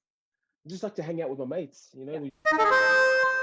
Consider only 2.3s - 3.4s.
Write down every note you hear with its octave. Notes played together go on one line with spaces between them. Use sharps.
D#5
D#4
A4
G#4
C5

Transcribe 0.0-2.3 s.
just like to hang out with my mates. You know, Yeah. we